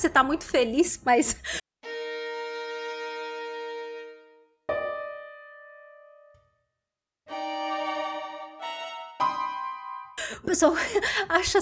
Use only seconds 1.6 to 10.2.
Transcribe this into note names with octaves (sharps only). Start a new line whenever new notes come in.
D#4 A#4
D5 D#5
D#4 D5 G5 A#5
E5 F#5 A#5
G5 B5 C6 D#6